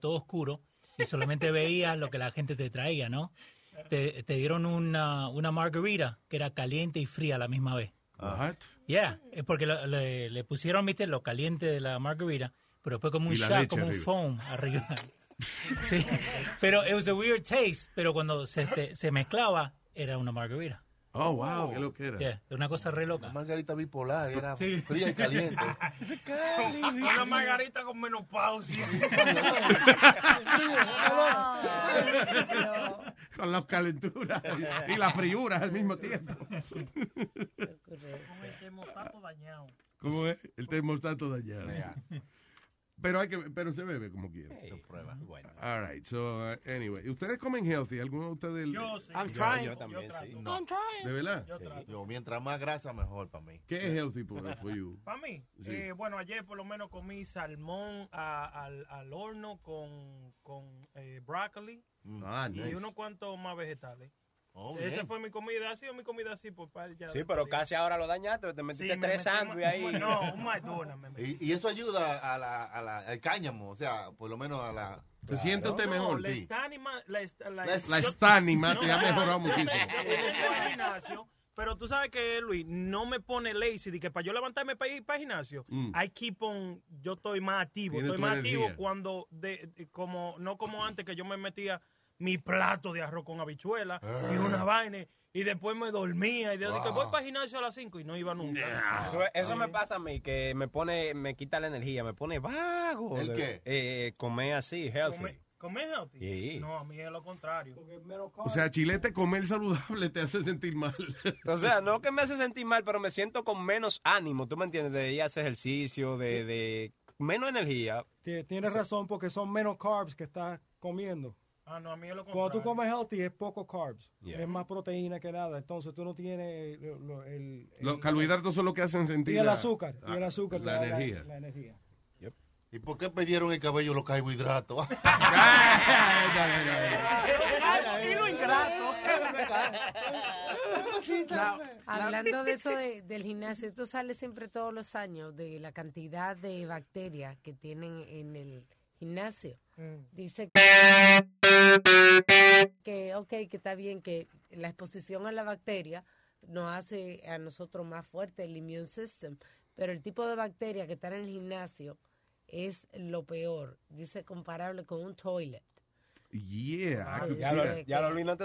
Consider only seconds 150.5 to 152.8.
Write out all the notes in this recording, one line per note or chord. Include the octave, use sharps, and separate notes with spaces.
G3
G3
F#3
G3